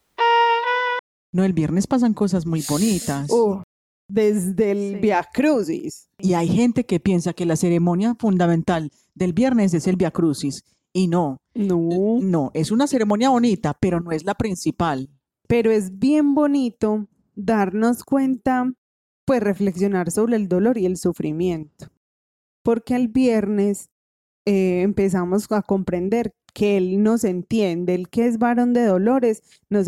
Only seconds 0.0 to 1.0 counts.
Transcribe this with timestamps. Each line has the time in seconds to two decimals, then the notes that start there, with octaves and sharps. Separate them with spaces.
0.19 A#4
0.65 B4